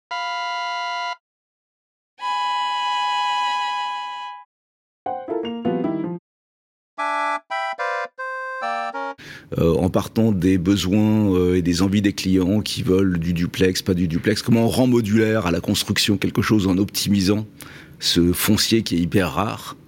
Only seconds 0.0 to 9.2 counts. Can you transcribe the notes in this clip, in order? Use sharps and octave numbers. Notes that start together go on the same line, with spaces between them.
F5 B5
G#5 B5
C5 F#5 G5
E4 F4 A4 A#4
A#3 F7
F3 G3 B3 C4 F4 F#4
D#3 G3 E4 G4
F3
D4 E5 G#5 D6
E5 G5 B5
B4 C5 D5 F5
C5
A#3 D5 G5 E6
C#4 A#4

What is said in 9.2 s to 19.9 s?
euh, en partant des besoins euh, et des envies des clients qui veulent du duplex, pas du duplex, comment on rend modulaire à la construction quelque chose en optimisant ce foncier qui est hyper rare.